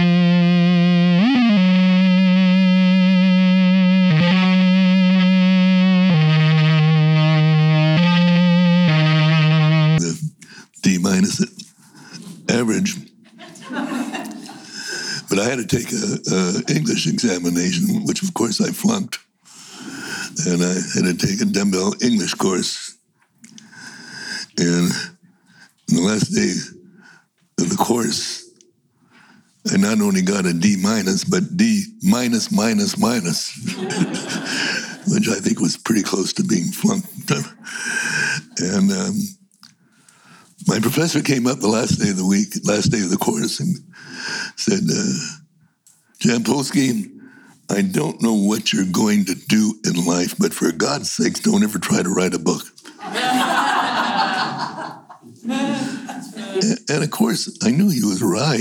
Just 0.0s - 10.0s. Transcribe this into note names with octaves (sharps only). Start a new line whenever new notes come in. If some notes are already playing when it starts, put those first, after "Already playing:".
Already playing: F3
C#4
B3
A#3
G#3
F#3
D#3
F3
F#3
F3
D#3
F3
D#3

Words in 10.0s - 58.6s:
a D minus average. but I had to take a, a, English examination, which of course I flunked, and I had to take a dumbbell English course. And the last day of the course, I not only got a D minus, but D minus minus minus, which I think was pretty close to being flunked. and um, my professor came up the last day of the week, last day of the course, and said, uh, Jampolsky, I don't know what you're going to do in life, but for God's sakes, don't ever try to write a book. and, of course, I knew he was right.